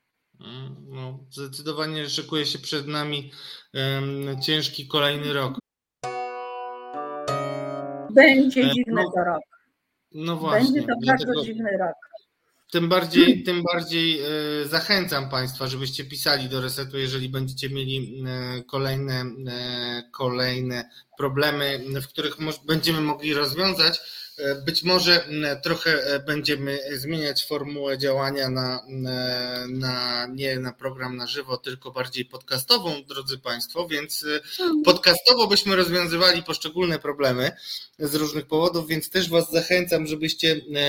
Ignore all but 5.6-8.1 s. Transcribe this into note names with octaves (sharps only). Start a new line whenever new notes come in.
B3 F#4
D3 D6
C#3 D#5